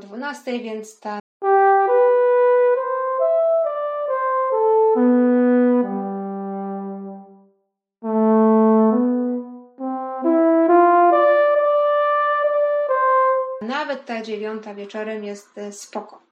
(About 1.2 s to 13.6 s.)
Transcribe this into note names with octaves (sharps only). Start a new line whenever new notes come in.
G4
B4
C5
E5
D5
C5
A4
B3
G3
A3
B3
C4
E4
F4
D5
D5
D5
C5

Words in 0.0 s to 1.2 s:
12, więc ta